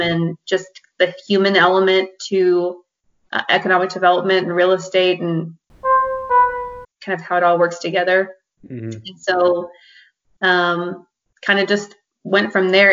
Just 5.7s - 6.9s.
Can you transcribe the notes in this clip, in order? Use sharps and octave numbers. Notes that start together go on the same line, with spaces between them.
C5
B4